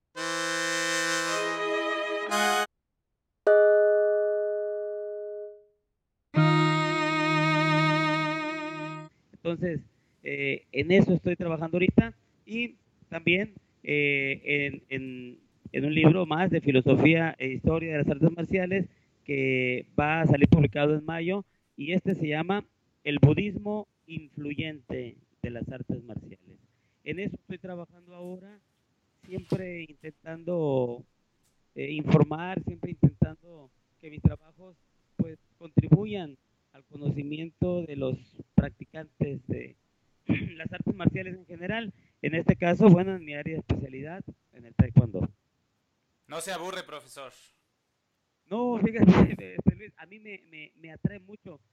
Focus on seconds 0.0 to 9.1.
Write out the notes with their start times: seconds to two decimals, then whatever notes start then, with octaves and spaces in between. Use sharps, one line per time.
0.17 E3 C5
1.31 E4 G#4 D#5
2.31 G#3 F4 D#5 F#5 G#5
3.47 G#4 D#5 F#6
6.36 D#3 D#4 F4